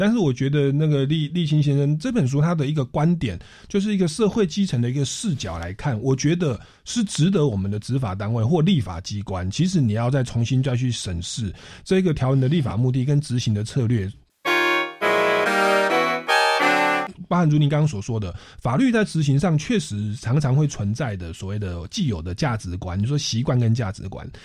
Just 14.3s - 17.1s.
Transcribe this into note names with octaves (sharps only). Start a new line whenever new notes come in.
D#3 F4 G4 C#5
A#2 F3 F#3 G#3 E4
G3 A#3 D#4
E3 B3 C#4 E4 F#4
G4 A#4 C#5 D#5 G#5 A5
D3 F#3 C4 D4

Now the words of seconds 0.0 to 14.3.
但是我觉得那个立立清先生这本书他的一个观点，就是一个社会基层的一个视角来看，我觉得是值得我们的执法单位或立法机关，其实你要再重新再去审视这个条文的立法目的跟执行的策略，